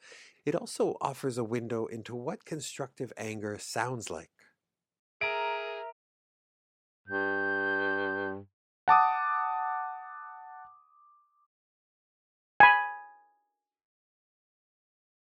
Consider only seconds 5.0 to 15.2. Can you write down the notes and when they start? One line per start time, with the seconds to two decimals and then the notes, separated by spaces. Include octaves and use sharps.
5.21 G#4 A#4 E5 A#5 D7
7.08 G2 G6
8.88 F#5 A5 D6 D#6
12.60 G#5 B5